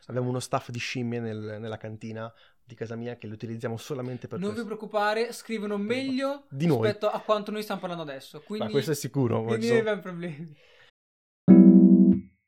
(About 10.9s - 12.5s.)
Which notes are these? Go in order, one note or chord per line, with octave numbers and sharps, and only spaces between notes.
F#3 G3 B3 E4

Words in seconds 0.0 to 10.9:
Abbiamo uno staff di scimmie nel- nella cantina di casa mia che lo utilizziamo solamente per Non vi questo. preoccupare, scrivono meglio Di noi. rispetto a quanto noi stiamo parlando adesso. Quindi, Ma questo è sicuro. quindi non abbiamo problemi.